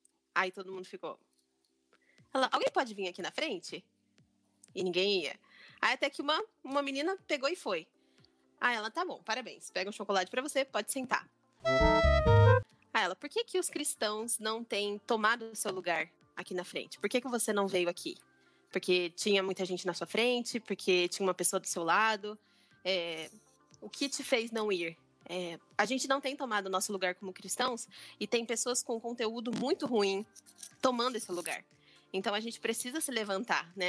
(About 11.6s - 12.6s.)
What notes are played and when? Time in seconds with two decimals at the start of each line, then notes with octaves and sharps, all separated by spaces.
11.65 C3 E5
11.80 E3 G3 D#4 A4
12.03 C#2 D#5
12.25 D#2 G#2 A#4
12.46 B4 C5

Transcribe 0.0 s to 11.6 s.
Aí todo mundo ficou. Ela, alguém pode vir aqui na frente? E ninguém ia. Aí até que uma, uma menina pegou e foi. Aí ela, tá bom, parabéns. Pega um chocolate para você, pode sentar.